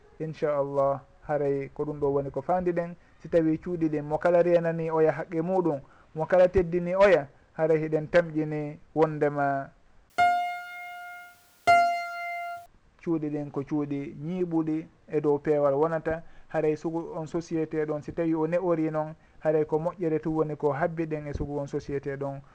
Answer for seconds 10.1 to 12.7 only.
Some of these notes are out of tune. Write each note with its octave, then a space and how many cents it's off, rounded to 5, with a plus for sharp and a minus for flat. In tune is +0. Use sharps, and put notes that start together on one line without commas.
F5 +20
F5 -15